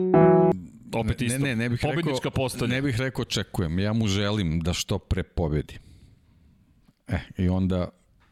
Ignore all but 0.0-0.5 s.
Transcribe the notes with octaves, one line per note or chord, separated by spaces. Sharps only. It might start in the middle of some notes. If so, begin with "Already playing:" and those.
Already playing: F#3
E3
F#3